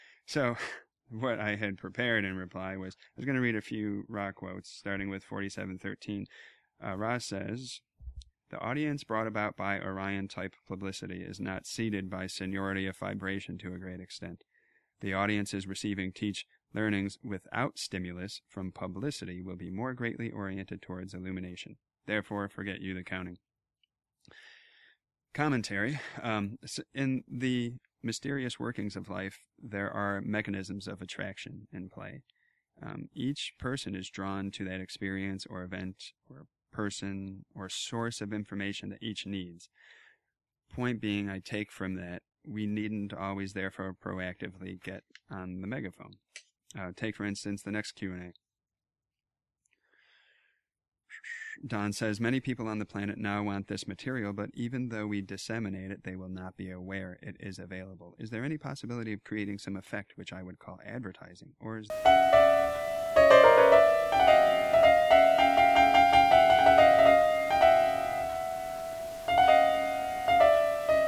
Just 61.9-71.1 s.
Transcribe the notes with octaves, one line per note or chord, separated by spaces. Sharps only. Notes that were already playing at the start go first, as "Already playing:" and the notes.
Already playing: D#5
E5 F#5
D5 E5
C#5 D#5
C5 D5
A#4 C5
B4 C#5
D5 E5
G5
F#5
D#5 F5
E5
D#5 F5
E5 F#5
F5 G5
F5 G5
F5 G5
F5 G5
F5 G5
E5 F#5
F#5
G5
E5 F#5
D#5 F5
E5
D#5 F5
G5
E5 F#5
F5
F#5
D#5 F5
F5
D5 E5
D#5